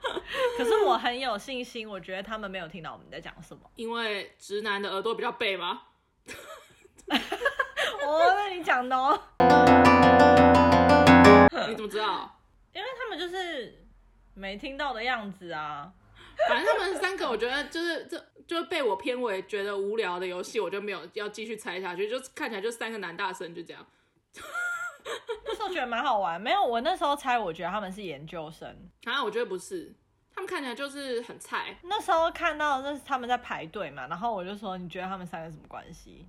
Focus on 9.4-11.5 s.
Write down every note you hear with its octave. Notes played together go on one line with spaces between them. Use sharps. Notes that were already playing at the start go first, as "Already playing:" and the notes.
Already playing: F2 F3 B3
D4
F2
B3 D5
F3
D4
F2
B3
F3
D4
F2
G#3 D5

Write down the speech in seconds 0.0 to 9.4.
可是我很有信心，我觉得他们没有听到我们在讲什么，因为直男的耳朵比较背吗？哦，那你讲的哦，